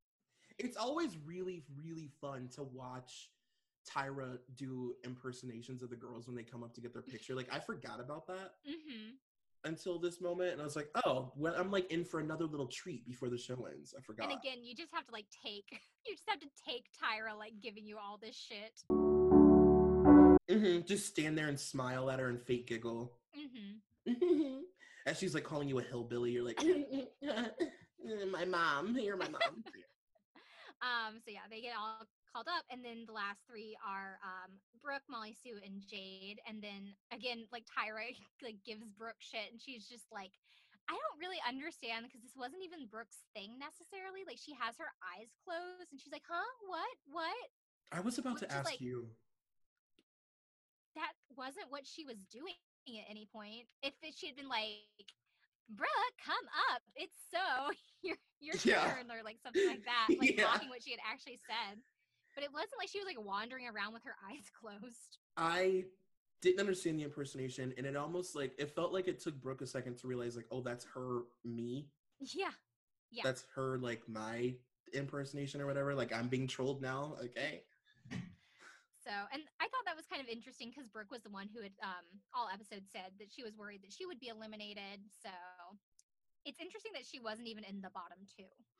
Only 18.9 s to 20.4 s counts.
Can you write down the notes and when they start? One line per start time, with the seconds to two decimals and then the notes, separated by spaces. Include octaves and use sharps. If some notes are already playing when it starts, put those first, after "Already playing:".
Already playing: D2 D3 F#3 A3
19.31 D2 D3 F#3 A3
20.04 D2 D3 F#3 D4 B4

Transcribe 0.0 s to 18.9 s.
It's always really, really fun to watch Tyra do impersonations of the girls when they come up to get their picture. Like I forgot about that Mm-hmm. Until this moment, and I was like, "Oh, well, I'm like in for another little treat before the show ends." I forgot. And again, you just have to like take, you just have to take Tyra like giving you all this shit.